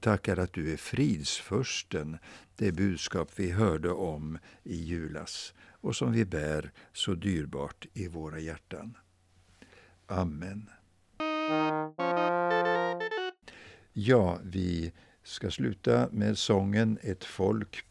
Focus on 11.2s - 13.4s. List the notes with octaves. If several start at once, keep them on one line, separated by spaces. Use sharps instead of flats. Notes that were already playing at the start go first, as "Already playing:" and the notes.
Already playing: D#4
D#3
F3 C#4
D#4
A4
A4
A#4
A4
A4
F#4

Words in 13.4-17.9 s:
Ja, vi ska sluta med sången Ett folk